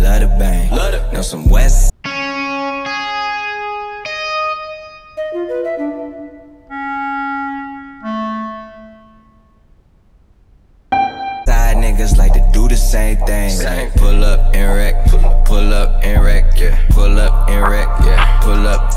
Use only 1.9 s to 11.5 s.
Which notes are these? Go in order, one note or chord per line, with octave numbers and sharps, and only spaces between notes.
C#4
G#4
D#5
D#5
F4
B4
E5
D4
C#4
A3
G5